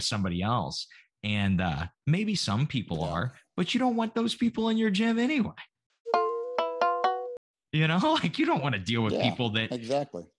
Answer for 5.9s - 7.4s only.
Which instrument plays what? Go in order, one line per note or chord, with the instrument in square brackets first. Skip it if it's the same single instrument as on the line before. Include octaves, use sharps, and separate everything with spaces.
[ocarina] A#4
[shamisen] F4 [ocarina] A4
[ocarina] A#4
B4
[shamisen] E4
F4
F#4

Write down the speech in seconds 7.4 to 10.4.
You know, like you don't want to deal with yeah, people that exactly